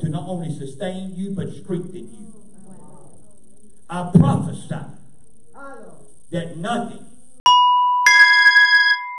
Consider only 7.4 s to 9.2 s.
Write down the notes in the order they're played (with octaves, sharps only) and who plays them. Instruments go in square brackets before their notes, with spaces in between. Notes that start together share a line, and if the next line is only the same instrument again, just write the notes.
[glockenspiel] B5
[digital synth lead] G#6 [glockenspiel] C7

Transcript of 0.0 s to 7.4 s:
to not only sustain you, but strengthen you. I prophesy that nothing